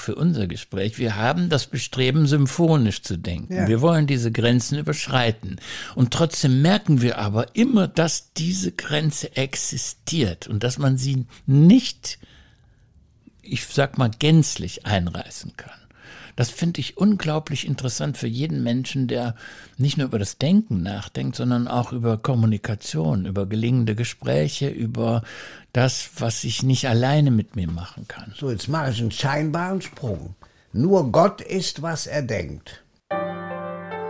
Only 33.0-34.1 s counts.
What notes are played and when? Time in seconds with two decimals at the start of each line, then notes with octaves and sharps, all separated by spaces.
33.11 G2 F3 D5 G5
33.50 C5
33.91 A4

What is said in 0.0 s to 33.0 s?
für unser Gespräch, wir haben das Bestreben, symphonisch zu denken. Ja. Wir wollen diese Grenzen überschreiten. Und trotzdem merken wir aber immer, dass diese Grenze existiert und dass man sie nicht, ich sag mal, gänzlich einreißen kann. Das finde ich unglaublich interessant für jeden Menschen, der nicht nur über das Denken nachdenkt, sondern auch über Kommunikation, über gelingende Gespräche, über das, was ich nicht alleine mit mir machen kann. So, jetzt mache ich einen scheinbaren Sprung. Nur Gott ist, was er denkt.